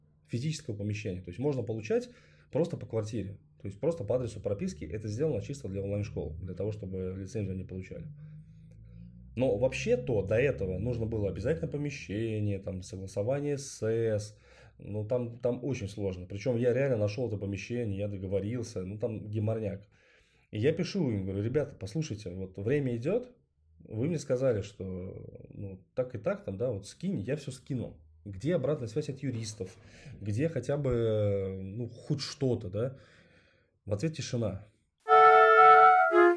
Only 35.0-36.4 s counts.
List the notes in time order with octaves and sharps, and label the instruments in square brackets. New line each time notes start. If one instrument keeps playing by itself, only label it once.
[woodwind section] A4 [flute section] E5 E6 F6 [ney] F#5
[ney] F#5
[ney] F4 [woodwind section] G#4